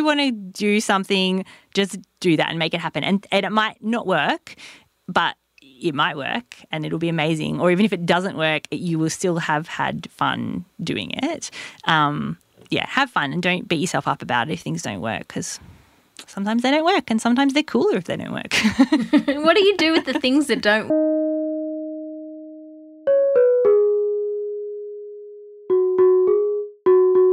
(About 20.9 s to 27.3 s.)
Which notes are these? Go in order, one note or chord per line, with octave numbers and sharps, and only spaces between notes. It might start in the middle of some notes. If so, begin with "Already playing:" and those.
Already playing: D#4 D#5
C#5
B4
G#4
F#4
F#4
G#4
F#4
F#4